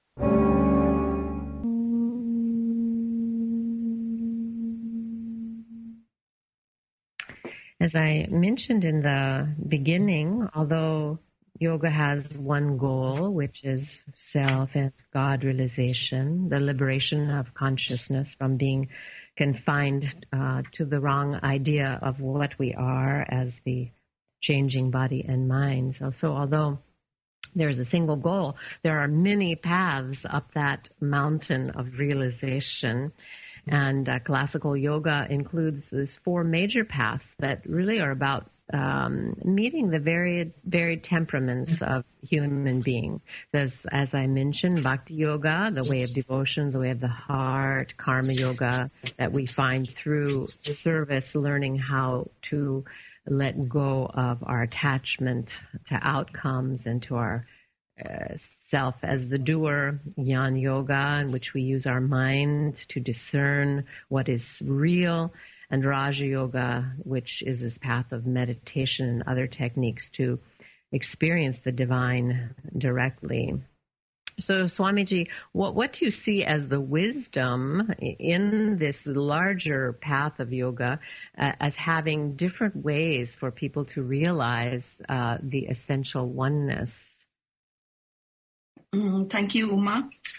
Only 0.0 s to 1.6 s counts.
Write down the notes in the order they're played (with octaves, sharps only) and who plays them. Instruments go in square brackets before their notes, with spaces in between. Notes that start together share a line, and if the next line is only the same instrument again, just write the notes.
[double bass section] D2 D3 G3 C#4